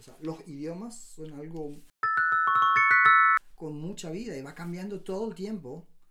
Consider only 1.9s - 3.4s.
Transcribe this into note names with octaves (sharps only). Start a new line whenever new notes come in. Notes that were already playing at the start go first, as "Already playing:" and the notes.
E6 A6
F#6
E6
C#6
E6
C#6
A6 C#7
F#6 B6
E6 A6